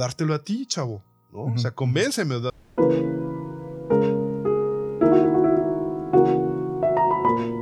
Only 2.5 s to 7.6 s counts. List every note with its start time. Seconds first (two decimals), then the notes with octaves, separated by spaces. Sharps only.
2.78 C#3 E3 A#3 B4
3.90 C#3 G#3 A#4
4.45 G#4
5.01 D#3 A#3 E4
5.12 F#4
5.24 E4
5.34 F#4
5.44 E4
5.57 E4
6.13 C#3 E3 A#3 F#4
6.83 E5
6.97 A#5
7.11 B5
7.24 A#2 A#3 B5